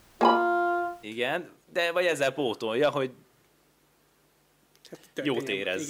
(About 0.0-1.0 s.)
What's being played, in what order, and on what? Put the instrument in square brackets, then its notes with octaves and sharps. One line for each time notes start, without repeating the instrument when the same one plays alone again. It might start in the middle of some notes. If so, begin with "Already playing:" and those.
[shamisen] A#3 G#5 B5 [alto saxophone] F4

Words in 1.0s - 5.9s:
Igen, de vagy ezzel pótolja, hogy hát, jót érez.